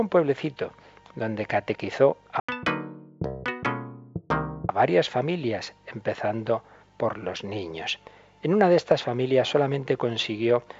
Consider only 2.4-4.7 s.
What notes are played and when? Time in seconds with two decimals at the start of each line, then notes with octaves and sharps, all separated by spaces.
2.49 B3 A5
2.66 D3 F#3 A#3 D4 D#4 B4
3.24 C2
3.46 B3 F#4
3.65 B2 G#3 A#3 C#4 F4 A4
4.30 C2 C3 D#3 G3 A#3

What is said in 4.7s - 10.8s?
varias familias, empezando por los niños. En una de estas familias solamente consiguió